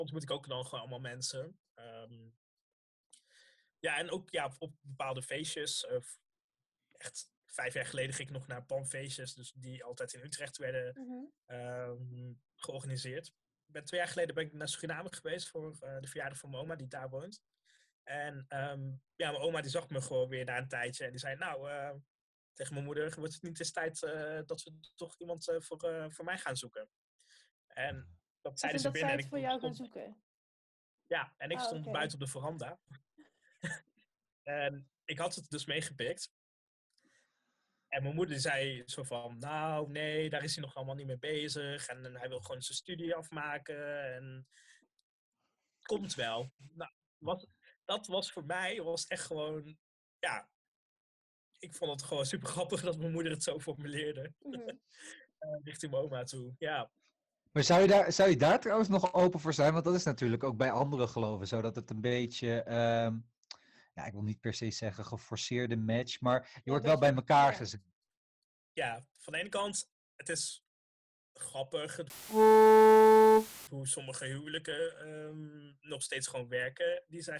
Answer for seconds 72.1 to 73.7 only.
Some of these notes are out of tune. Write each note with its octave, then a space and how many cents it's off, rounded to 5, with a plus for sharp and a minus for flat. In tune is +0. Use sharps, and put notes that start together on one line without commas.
A3 -10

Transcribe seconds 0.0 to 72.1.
ontmoet ik ook dan gewoon allemaal mensen. Um, ja, en ook ja, op bepaalde feestjes. Uh, echt vijf jaar geleden ging ik nog naar PAM-feestjes, dus die altijd in Utrecht werden mm georganiseerd. Ben, twee jaar geleden ben ik naar Suriname geweest voor uh, de verjaardag van mijn oma, die daar woont. En ja, mijn oma die zag me gewoon weer na een tijdje en die zei, nou, uh, tegen mijn moeder, wordt het niet eens tijd dat we toch iemand voor, voor mij gaan zoeken? En dat zeiden ze binnen. en ik voor jou gaan zoeken? Ja, en ik ah, stond buiten op de veranda. en ik had het dus meegepikt. En mijn moeder zei zo van, nou nee, daar is hij nog allemaal niet mee bezig. En, en hij wil gewoon zijn studie afmaken. En komt wel. Nou, was, dat was voor mij was echt gewoon, ja, ik vond het gewoon super grappig dat mijn moeder het zo formuleerde. Mm richting mijn oma toe, ja. Maar zou je, daar, zou je daar trouwens nog open voor zijn? Want dat is natuurlijk ook bij andere geloven zo, dat het een beetje... Ehm, ja, ik wil niet per se zeggen geforceerde match, maar je wordt wel bij elkaar gezet. Ja, van de ene kant, het is grappig